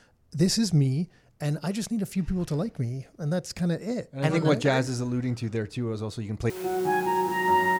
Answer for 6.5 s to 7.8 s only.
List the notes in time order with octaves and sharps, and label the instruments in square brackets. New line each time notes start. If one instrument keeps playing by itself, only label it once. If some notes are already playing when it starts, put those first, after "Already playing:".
Already playing: [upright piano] F#3
[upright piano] F#3 [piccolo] F#5
[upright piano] D#3 [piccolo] G#5
[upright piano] F#3 [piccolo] A#5
[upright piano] F#3 [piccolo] A#5
[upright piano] F#2 [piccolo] A#5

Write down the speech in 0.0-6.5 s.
this is me. And I just need a few people to like me, and that's kind of it. And I think what Jas is alluding to there too is also you can play